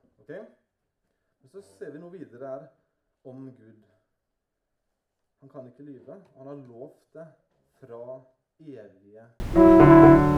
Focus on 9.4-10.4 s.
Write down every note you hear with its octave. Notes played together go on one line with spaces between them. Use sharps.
F#3 E4
D3
E4
D3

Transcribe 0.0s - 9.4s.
ok? Men så ser vi noe videre her om Gud. Han kan ikke lyve. Han har lovt det fra evige